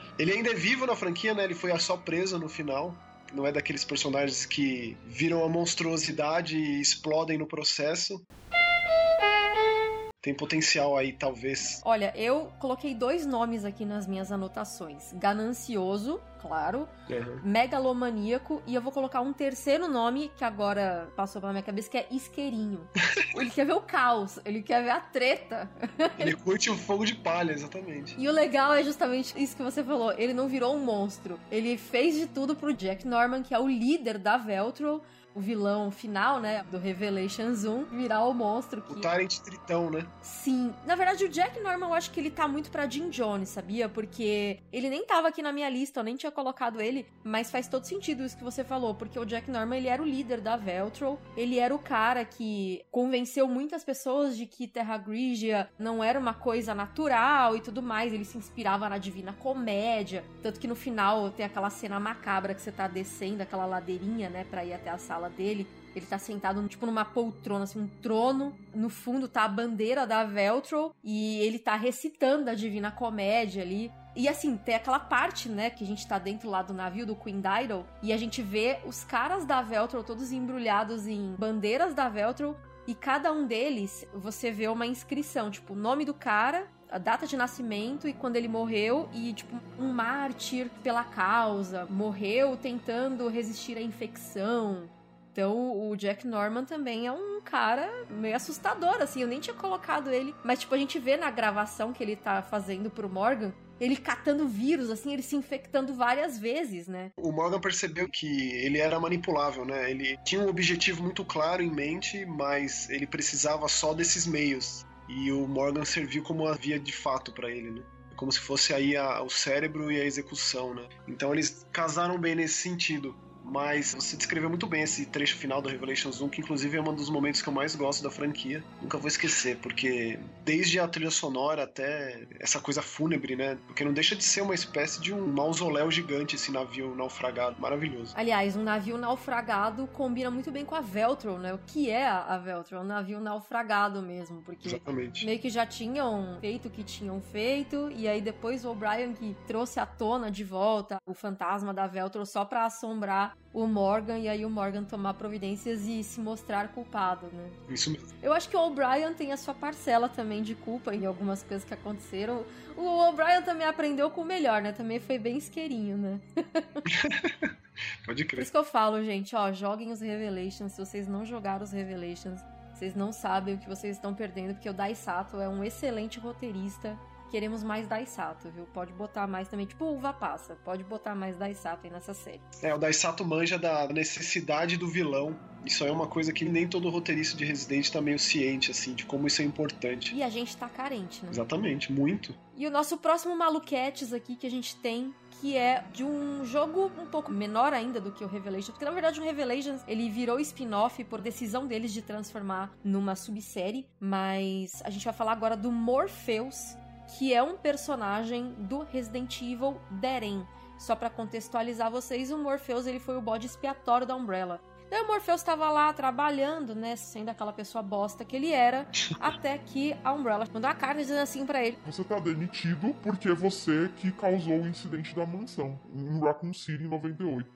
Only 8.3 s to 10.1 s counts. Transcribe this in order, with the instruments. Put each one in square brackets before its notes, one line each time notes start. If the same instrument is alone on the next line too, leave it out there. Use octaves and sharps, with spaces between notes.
[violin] F5
E5
G#4
A4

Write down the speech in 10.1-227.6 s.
Tem potencial aí, talvez. Olha, eu coloquei dois nomes aqui nas minhas anotações: Ganancioso, claro, uhum. Megalomaníaco, e eu vou colocar um terceiro nome que agora passou pela minha cabeça, que é Isqueirinho. ele quer ver o caos, ele quer ver a treta. ele curte o fogo de palha, exatamente. E o legal é justamente isso que você falou: ele não virou um monstro. Ele fez de tudo pro Jack Norman, que é o líder da Veltro, o vilão final, né, do Revelations 1, virar o monstro que... O Tyrant Tritão, né? Sim. Na verdade, o Jack Norman, eu acho que ele tá muito pra Jim Jones, sabia? Porque ele nem tava aqui na minha lista, eu nem tinha colocado ele, mas faz todo sentido isso que você falou, porque o Jack Norman, ele era o líder da Veltro, ele era o cara que convenceu muitas pessoas de que Terra Grigia não era uma coisa natural e tudo mais, ele se inspirava na Divina Comédia, tanto que no final tem aquela cena macabra que você tá descendo aquela ladeirinha, né, pra ir até a sala dele. Ele tá sentado, tipo, numa poltrona, assim, um trono. No fundo tá a bandeira da Veltro. E ele tá recitando a Divina Comédia ali. E assim, tem aquela parte, né, que a gente tá dentro lá do navio do Queen Dido. E a gente vê os caras da Veltro todos embrulhados em bandeiras da Veltro. E cada um deles, você vê uma inscrição, tipo, o nome do cara, a data de nascimento e quando ele morreu e tipo um mártir pela causa, morreu tentando resistir à infecção. Então o Jack Norman também é um cara meio assustador, assim. Eu nem tinha colocado ele. Mas, tipo, a gente vê na gravação que ele tá fazendo pro Morgan. Ele catando vírus, assim, ele se infectando várias vezes, né? O Morgan percebeu que ele era manipulável, né? Ele tinha um objetivo muito claro em mente, mas ele precisava só desses meios. E o Morgan serviu como a via de fato para ele, né? Como se fosse aí a, o cérebro e a execução, né? Então eles casaram bem nesse sentido. Mas você descreveu muito bem esse trecho final do Revelations 1, que inclusive é um dos momentos que eu mais gosto da franquia. Nunca vou esquecer, porque desde a trilha sonora até essa coisa fúnebre, né? Porque não deixa de ser uma espécie de um mausoléu gigante esse navio naufragado. Maravilhoso. Aliás, um navio naufragado combina muito bem com a Veltro, né? O que é a Veltro? É um navio naufragado mesmo, porque Exatamente. meio que já tinham feito o que tinham feito, e aí depois o O'Brien que trouxe à tona de volta o fantasma da Veltro só para assombrar o Morgan e aí o Morgan tomar providências e se mostrar culpado, né? Isso mesmo. Eu acho que o O'Brien tem a sua parcela também de culpa em algumas coisas que aconteceram. O O'Brien também aprendeu com o melhor, né? Também foi bem isqueirinho, né? Pode crer. Por isso que eu falo, gente, ó, joguem os Revelations. Se vocês não jogaram os Revelations, vocês não sabem o que vocês estão perdendo, porque o Daisato é um excelente roteirista queremos mais Daisato, viu? Pode botar mais também, tipo uva passa, pode botar mais Daisato aí nessa série. É, o Daisato manja da necessidade do vilão. Isso é uma coisa que nem todo roteirista de Resident tá meio ciente, assim, de como isso é importante. E a gente tá carente, né? Exatamente, muito. E o nosso próximo maluquetes aqui que a gente tem que é de um jogo um pouco menor ainda do que o Revelations, porque na verdade o Revelations ele virou spin-off por decisão deles de transformar numa subsérie, mas a gente vai falar agora do Morpheus, que é um personagem do Resident Evil Deren. Só para contextualizar vocês, o Morpheus ele foi o bode expiatório da Umbrella. Daí o Morpheus estava lá trabalhando, né, sendo aquela pessoa bosta que ele era, até que a Umbrella mandou a carta dizendo assim para ele: Você tá demitido porque é você que causou o incidente da mansão em Raccoon City em 98.